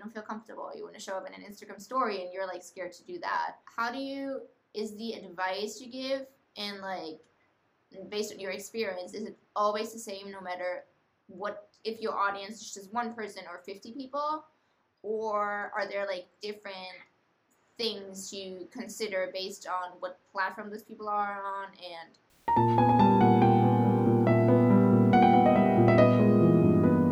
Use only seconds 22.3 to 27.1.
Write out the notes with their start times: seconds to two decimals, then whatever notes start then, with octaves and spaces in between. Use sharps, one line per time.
22.48 A#5
22.56 A#2 A5
22.78 B3 G#5
22.89 G#5
22.99 G3 A5
23.21 A#2 F#5
23.42 A#2 G5
23.63 B3
23.85 G3
24.06 A#2
24.27 A#2 E5
24.48 B3
24.70 G3
24.91 A#2
25.12 A#2 F#5
25.22 G5
25.33 B3 F#5
25.46 D#5
25.55 G3 E5
25.77 A#2
25.88 E5
25.98 B3 D#5
26.19 G#3
26.41 E3
26.62 G2
26.83 B3 B4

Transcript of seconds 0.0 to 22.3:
don't feel comfortable. You want to show up in an Instagram story and you're like scared to do that. How do you? Is the advice you give and like based on your experience, is it always the same no matter what if your audience is just one person or 50 people? Or are there like different things you consider based on what platform those people are on and